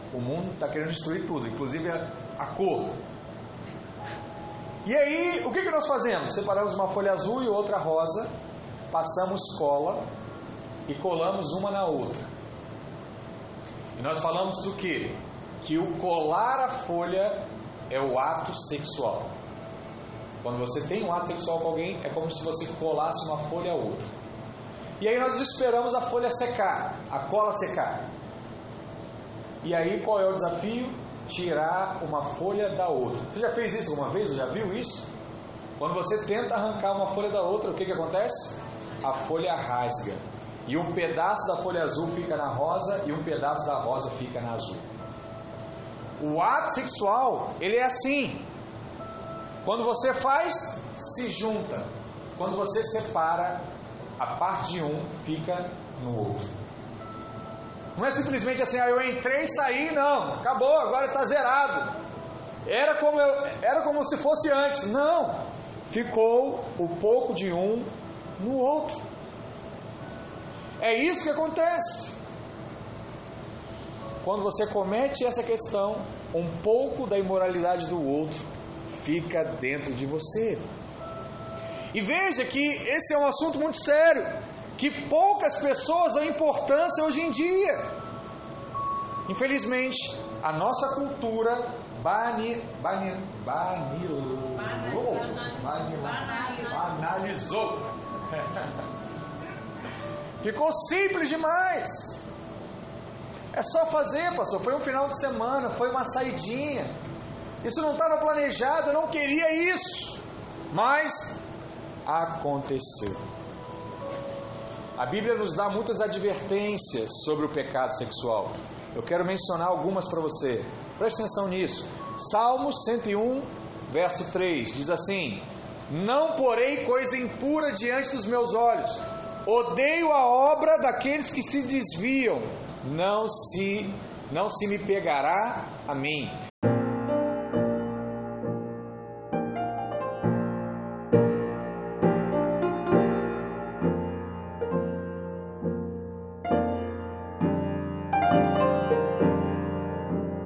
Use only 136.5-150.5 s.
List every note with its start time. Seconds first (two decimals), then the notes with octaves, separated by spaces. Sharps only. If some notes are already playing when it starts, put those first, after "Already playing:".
136.63 A#1 A#2 A#3 C4
137.08 D4
137.53 A#1 A#2 A#3 D5
138.43 A#1 A#2 A#3
139.32 A#1 A#2 A#3 G5
139.56 F5
139.78 G5
139.91 D5
140.00 C5
140.23 A#1 A#2 F3 A#3
141.12 A#1 A#2 F3 A#3 A#4
142.02 A#1 A#2 F3 A#3 G4
142.32 D4
142.62 F4
142.86 F4
142.91 A#1 A#2 F3 A#3 G4
143.81 F2 F3 A#3
144.61 A#4
144.71 F2 F3 A#3 C5
145.62 F2 F3 A#3
146.45 F5
146.50 F2 F3 A#3 D5
147.41 F2 D3 G3
148.13 G5
148.22 F5
148.31 F2 D3 G3 D5
148.55 D5
148.60 C5
148.90 A#4
149.20 F2 D3 G3 A#4
150.10 F2 D3 G3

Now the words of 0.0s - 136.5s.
O mundo está querendo destruir tudo, inclusive a, a, cor. E aí, o que, que nós fazemos? Separamos uma folha azul e outra rosa, passamos cola e colamos uma na outra. E nós falamos do que? Que o colar a folha é o ato sexual. Quando você tem um ato sexual com alguém, é como se você colasse uma folha a outra. E aí nós esperamos a folha secar, a cola secar. E aí qual é o desafio? Tirar uma folha da outra. Você já fez isso uma vez? Já viu isso? Quando você tenta arrancar uma folha da outra, o que, que acontece? A folha rasga. E um pedaço da folha azul fica na rosa e um pedaço da rosa fica na azul. O ato sexual, ele é assim. Quando você faz, se junta. Quando você separa, a parte de um fica no outro. Não é simplesmente assim, ah, eu entrei e saí, não, acabou, agora está zerado. Era como, eu, era como se fosse antes. Não, ficou o pouco de um no outro. É isso que acontece. Quando você comete essa questão, um pouco da imoralidade do outro fica dentro de você. E veja que esse é um assunto muito sério, que poucas pessoas dão importância hoje em dia. Infelizmente, a nossa cultura bani, bani, banilou, banalizou. Ficou simples demais. É só fazer, pastor. Foi um final de semana, foi uma saidinha. Isso não estava planejado, eu não queria isso. Mas aconteceu. A Bíblia nos dá muitas advertências sobre o pecado sexual. Eu quero mencionar algumas para você. Preste atenção nisso. Salmo 101, verso 3 diz assim: Não porei coisa impura diante dos meus olhos. Odeio a obra daqueles que se desviam. Não se não se me pegará a mim.